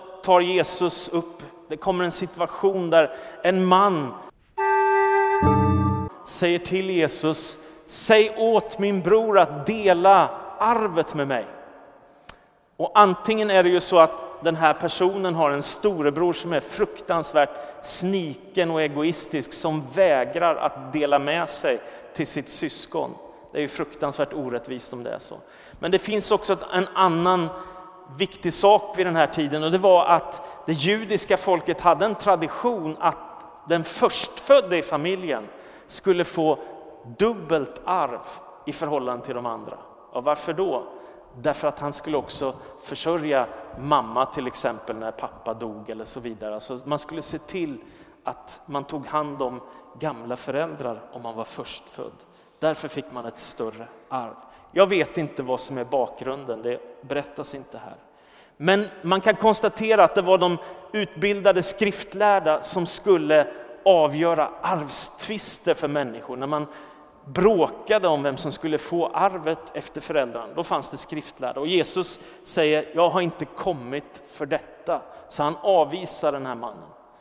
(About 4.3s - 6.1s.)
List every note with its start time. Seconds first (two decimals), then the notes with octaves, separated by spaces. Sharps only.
4.58 G4 A5
5.42 F#2 B2 G3 D4 D#4 A4 D6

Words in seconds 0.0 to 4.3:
tar Jesus upp, det kommer en situation där en man